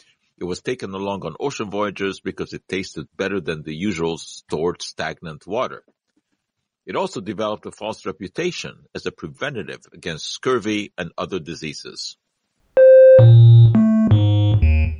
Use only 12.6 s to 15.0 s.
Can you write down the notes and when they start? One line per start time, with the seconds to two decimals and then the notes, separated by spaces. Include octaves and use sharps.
12.77 C5
13.19 A#2
13.75 A3
14.11 G#2
14.62 D#2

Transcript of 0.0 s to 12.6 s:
it was taken along on ocean voyages because it tasted better than the usual stored stagnant water. It also developed a false reputation as a preventative against scurvy and other diseases.